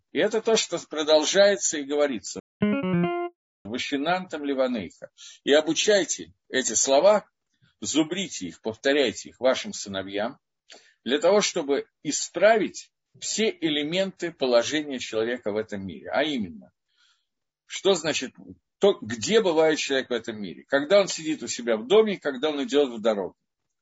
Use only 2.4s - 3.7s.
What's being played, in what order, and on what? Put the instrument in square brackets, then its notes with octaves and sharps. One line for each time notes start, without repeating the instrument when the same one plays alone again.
[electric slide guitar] G#3
C#4
F#3
F3
F4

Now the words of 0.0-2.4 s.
И это то, что продолжается и говорится.